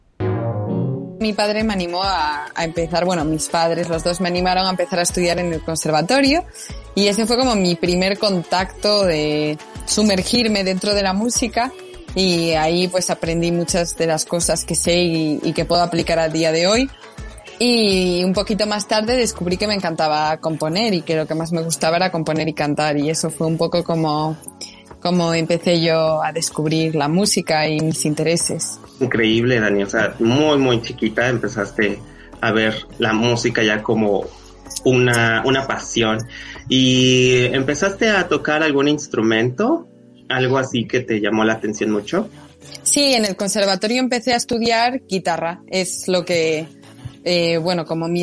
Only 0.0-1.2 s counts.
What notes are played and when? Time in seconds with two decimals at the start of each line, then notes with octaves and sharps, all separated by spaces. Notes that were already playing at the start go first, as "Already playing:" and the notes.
0.20 G#2 F#3 A#3 D#4 F#4
0.35 A#2
0.51 G#2
0.66 A#2 F3 G#3 C#4 F#4
0.81 C3